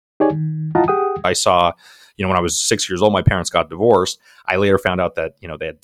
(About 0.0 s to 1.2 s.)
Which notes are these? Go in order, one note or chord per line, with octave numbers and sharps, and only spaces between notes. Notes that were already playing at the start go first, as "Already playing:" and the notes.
D#4 G4 G#4 C#5 D5 G#5
D#3
E4 F4 D#5 F#5 A5 A#5
G4 G#4 F#5 G5 D#6